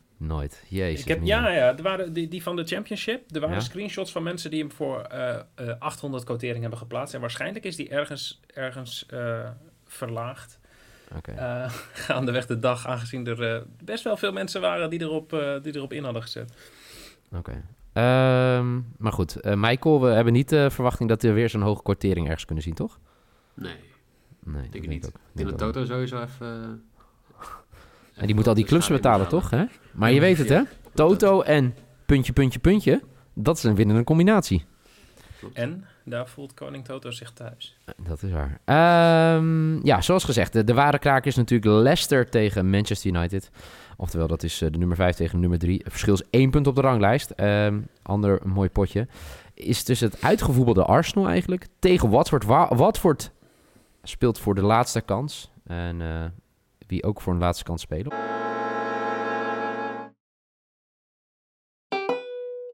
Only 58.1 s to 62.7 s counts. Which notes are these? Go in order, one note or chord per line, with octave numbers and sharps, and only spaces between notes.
A#2 G#3 C4 C#4 E4 A4
G4
B4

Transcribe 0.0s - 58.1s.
Nooit. Jezus. Ik heb, ja, ja, er waren die, die van de Championship. Er waren screenshots van mensen die hem voor uh, uh, 800 quotering hebben geplaatst. En waarschijnlijk is die ergens, ergens uh, verlaagd. Okay. Uh, gaandeweg de dag, aangezien er best wel veel mensen waren die erop, die erop in hadden gezet. Oké. Okay. Um, maar goed, Michael, we hebben niet de verwachting dat we weer zo'n hoge quotering ergens kunnen zien, toch? Nee. Nee, denk ik niet. Ook, in de Toto sowieso even... En eh, die moet al die clubs betalen, toch? Hè? Maar je weet het, hè? Toto en puntje, puntje, puntje. Dat is een winnende combinatie. En daar voelt koning Toto zich thuis. Eh, dat is waar. Um, ja, zoals gezegd, de, de, ware kraak is natuurlijk Leicester tegen Manchester United. Oftewel, dat is uh, de nummer 5 tegen de nummer 3. Het verschil is één punt op de ranglijst. Um, ander mooi potje. Is dus het uitgevoetbelde Arsenal eigenlijk tegen Watford. Wa Watford speelt voor de laatste kans. En uh, wie ook voor een laatste kans spelen.